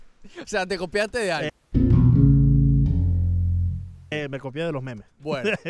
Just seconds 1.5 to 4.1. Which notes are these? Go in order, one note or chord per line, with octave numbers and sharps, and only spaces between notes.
F1 A#1 A#2 C4
B1 E2 B2
A1 C#3
F1